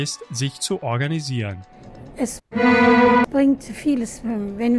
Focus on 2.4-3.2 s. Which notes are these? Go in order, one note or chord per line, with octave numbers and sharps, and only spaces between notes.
A#3 B3 B4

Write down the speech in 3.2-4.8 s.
bringt vieles, wenn